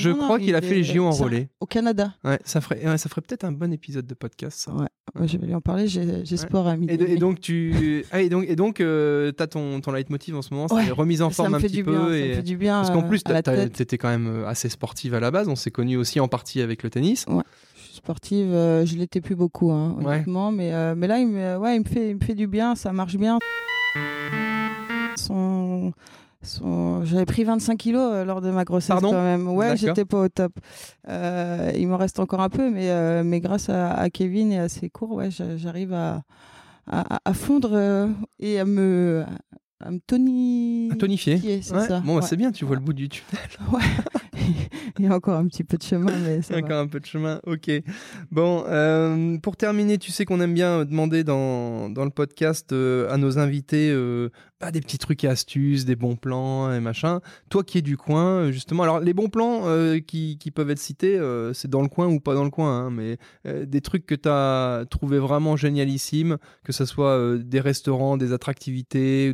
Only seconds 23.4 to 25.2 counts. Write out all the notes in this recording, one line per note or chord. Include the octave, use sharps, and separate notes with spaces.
A#4
B5
D3
A3
A#3